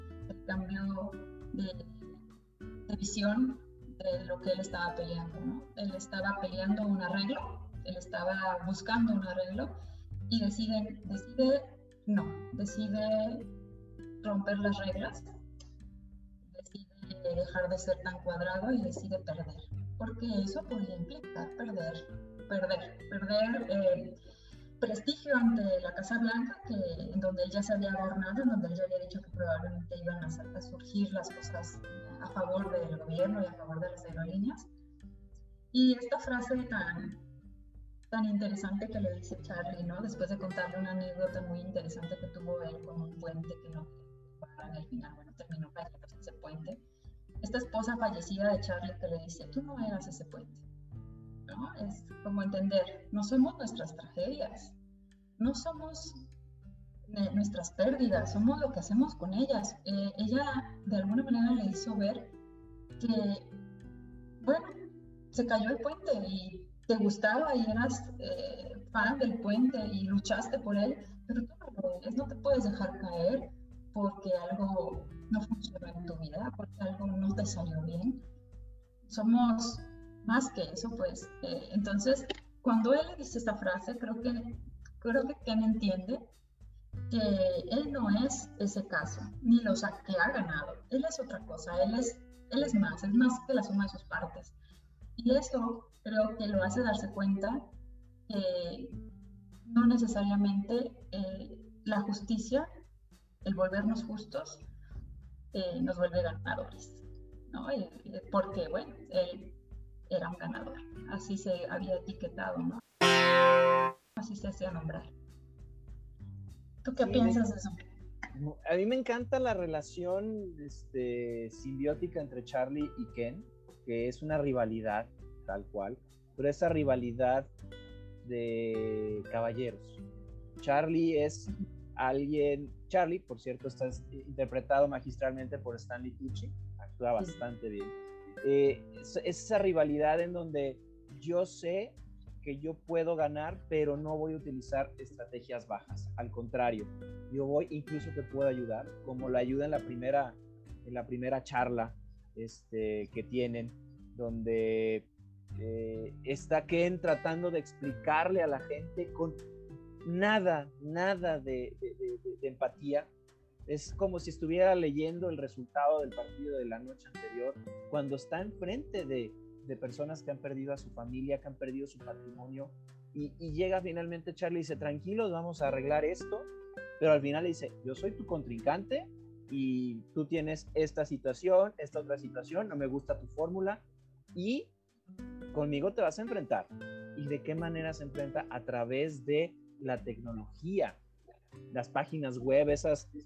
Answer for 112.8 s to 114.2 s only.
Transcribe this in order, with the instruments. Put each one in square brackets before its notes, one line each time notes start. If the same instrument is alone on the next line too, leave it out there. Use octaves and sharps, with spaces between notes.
[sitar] C3 F3 C4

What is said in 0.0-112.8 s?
el cambio de, de, visión de lo que él estaba peleando. ¿no? Él estaba peleando un arreglo, él estaba buscando un arreglo y decide, decide no, decide romper las reglas, decide dejar de ser tan cuadrado y decide perder, porque eso podría implicar perder, perder, perder eh, prestigio ante la Casa Blanca, que, en donde él ya se había adornado, en donde él ya había dicho que probablemente iban a, surgir las cosas a favor del gobierno y a favor de las aerolíneas. Y esta frase tan tan interesante que le dice Charlie, ¿no? Después de contarle una anécdota muy interesante que tuvo él con un puente que no en el final, bueno, terminó cayendo ese puente. Esta esposa fallecida de Charlie que le dice, tú no eras ese puente, ¿no? Es como entender, no somos nuestras tragedias, no somos nuestras pérdidas, somos lo que hacemos con ellas. Eh, ella de alguna manera le hizo ver que, bueno, se cayó el puente y te gustaba y eras eh, fan del puente y luchaste por él, pero tú no eres, no te puedes dejar caer porque algo no funcionó en tu vida, porque algo no te salió bien. Somos más que eso, pues. Eh, entonces, cuando él dice esta frase, creo que, creo que Ken entiende que él no es ese caso, ni los que ha ganado. Él es otra cosa, él es, él es más, es más que la suma de sus partes. Y eso creo que lo hace darse cuenta que no necesariamente eh, la justicia, el volvernos justos, eh, nos vuelve ganadores. ¿no? Porque, bueno, él era un ganador. Así se había etiquetado, ¿no?